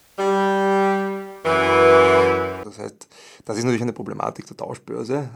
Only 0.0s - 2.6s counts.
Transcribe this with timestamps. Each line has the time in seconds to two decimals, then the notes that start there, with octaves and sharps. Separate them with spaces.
0.18 G3
1.45 F#2 E3